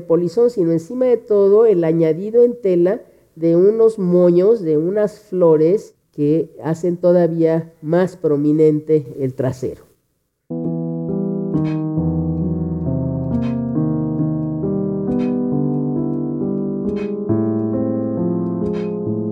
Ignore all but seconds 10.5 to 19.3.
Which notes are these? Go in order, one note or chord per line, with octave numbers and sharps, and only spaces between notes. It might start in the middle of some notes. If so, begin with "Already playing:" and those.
Already playing: E3 B3
E3
G3
D#3
E2
F#3
C3
A#3
D#3
D#3
G3
B3
D3
E4
G3
G#3
A2
C4
F3
G#3
A2